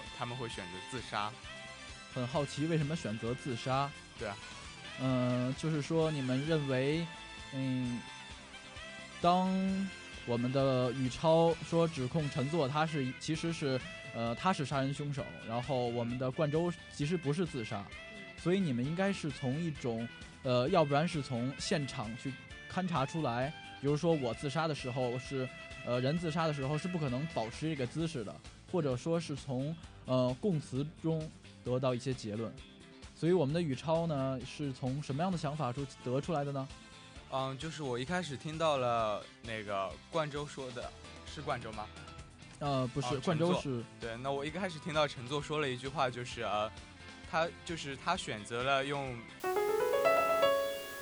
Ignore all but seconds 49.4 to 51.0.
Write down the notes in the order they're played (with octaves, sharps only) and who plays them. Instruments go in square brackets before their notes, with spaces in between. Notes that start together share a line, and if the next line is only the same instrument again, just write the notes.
[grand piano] F#4
G#4
A4
B4
C#5
E5
E5
E5
C#5